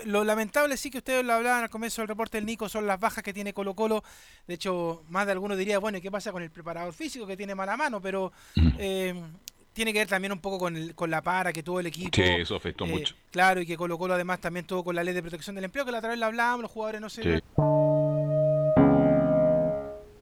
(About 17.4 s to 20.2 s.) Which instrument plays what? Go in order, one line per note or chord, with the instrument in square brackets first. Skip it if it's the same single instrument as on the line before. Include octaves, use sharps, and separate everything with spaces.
[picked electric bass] D3 D4 [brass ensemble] D#5
[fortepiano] C#2 [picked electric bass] E3 B3 C4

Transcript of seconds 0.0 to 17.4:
lo lamentable sí que ustedes lo hablaban al comienzo del reporte del Nico, son las bajas que tiene Colo Colo. De hecho, más de alguno diría, bueno, ¿y qué pasa con el preparador físico que tiene mala mano? Pero eh, tiene que ver también un poco con, el- con la para que tuvo el equipo. Sí, eso afectó Eh, mucho. Claro, y que Colo Colo además también tuvo con la ley de protección del empleo, que la otra vez la hablábamos, los jugadores no se dieron